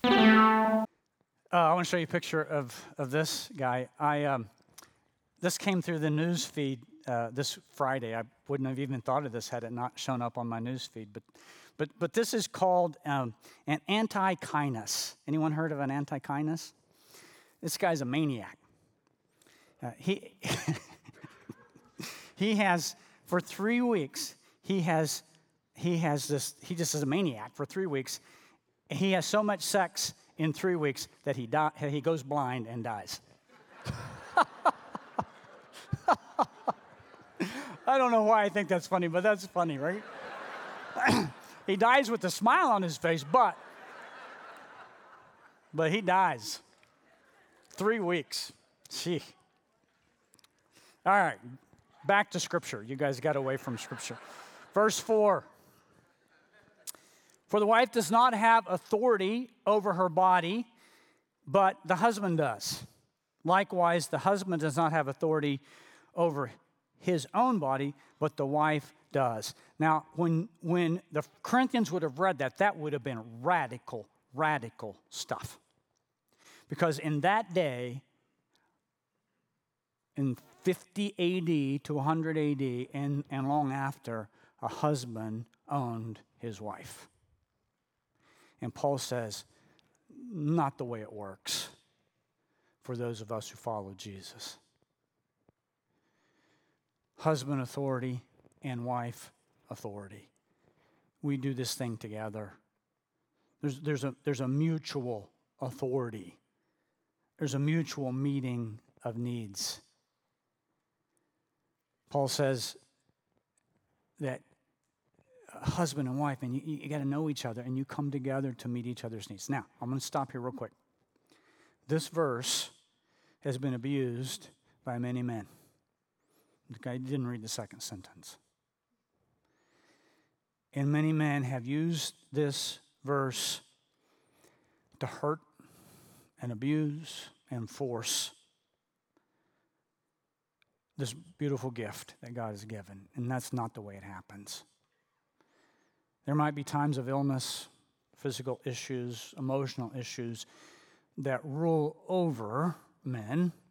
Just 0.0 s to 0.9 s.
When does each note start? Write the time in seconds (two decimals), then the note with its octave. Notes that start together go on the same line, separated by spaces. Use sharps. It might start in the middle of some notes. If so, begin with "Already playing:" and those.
0.04 B3
0.11 G4
0.18 A3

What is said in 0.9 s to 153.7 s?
uh, I want to show you a picture of, of this guy. I, um, this came through the news feed uh, this Friday. I wouldn't have even thought of this had it not shown up on my news feed. But, but, but this is called um, an antechinus. Anyone heard of an antechinus? This guy's a maniac. Uh, he, he has, for three weeks, he has, he has this, he just is a maniac for three weeks. He has so much sex in three weeks that he, die, he goes blind and dies. I don't know why I think that's funny, but that's funny, right? he dies with a smile on his face, but but he dies. Three weeks. Gee. All right, back to Scripture. You guys got away from Scripture. Verse 4 For the wife does not have authority over her body, but the husband does. Likewise, the husband does not have authority over his own body, but the wife does. Now, when, when the Corinthians would have read that, that would have been radical, radical stuff. Because in that day, in 50 AD to 100 AD, and, and long after, a husband owned his wife. And Paul says, not the way it works for those of us who follow Jesus husband authority and wife authority. We do this thing together. There's, there's, a, there's a mutual authority, there's a mutual meeting of needs. Paul says that husband and wife, and you, you got to know each other, and you come together to meet each other's needs. Now, I'm going to stop here real quick. This verse has been abused by many men. The guy didn't read the second sentence. And many men have used this verse to hurt and abuse and force this beautiful gift that God has given. And that's not the way it happens. There might be times of illness, physical issues, emotional issues that rule over men